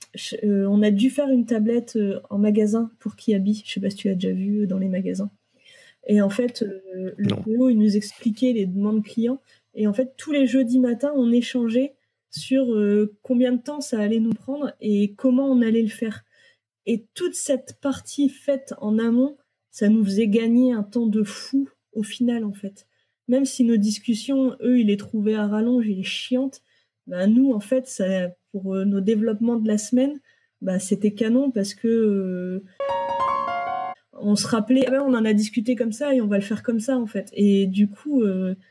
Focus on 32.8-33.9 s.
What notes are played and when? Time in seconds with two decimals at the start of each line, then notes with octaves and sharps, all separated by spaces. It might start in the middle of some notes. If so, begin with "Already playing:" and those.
Already playing: C#5
32.89 A#5
33.09 A#5
33.20 C6
33.28 C#6
33.47 F5
33.67 F#5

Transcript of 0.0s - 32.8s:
on a dû faire une tablette en magasin pour Kiabi. Je sais pas si tu as déjà vu dans les magasins. Et en fait, le PO, il nous expliquait les demandes clients. Et en fait, tous les jeudis matins, on échangeait sur euh, combien de temps ça allait nous prendre et comment on allait le faire. Et toute cette partie faite en amont, ça nous faisait gagner un temps de fou au final en fait. Même si nos discussions, eux, ils les trouvaient à rallonge, ils les chiantes, bah nous en fait, ça, pour euh, nos développements de la semaine, bah c'était canon parce que euh,